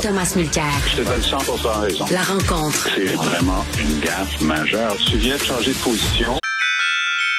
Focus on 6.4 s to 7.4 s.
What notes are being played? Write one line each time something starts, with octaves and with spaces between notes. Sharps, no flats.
E6 G6 A6 D7
F#6 B6 C#7 D#7 F#7
F6 A6 E7
F6
C#7 G7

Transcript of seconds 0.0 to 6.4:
Thomas Mulcair. Je te donne 100 raison. La rencontre. C'est vraiment une gaffe majeure. Tu viens de changer de position.